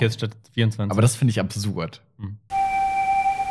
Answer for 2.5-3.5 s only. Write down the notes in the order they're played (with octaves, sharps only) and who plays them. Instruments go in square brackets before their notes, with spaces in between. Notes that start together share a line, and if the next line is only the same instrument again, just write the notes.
[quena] G5